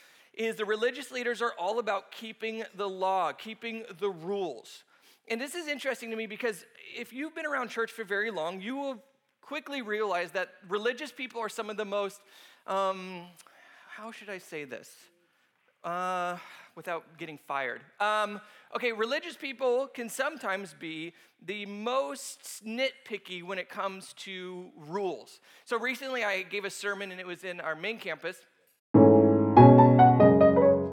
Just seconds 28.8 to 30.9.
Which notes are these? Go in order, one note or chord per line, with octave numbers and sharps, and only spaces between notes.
G#2 E3 A3 C#4
B2 G#3 C#4 G#5
A5
F#5
F#2 C#3 G#3 D#5
D#5
B4
C#5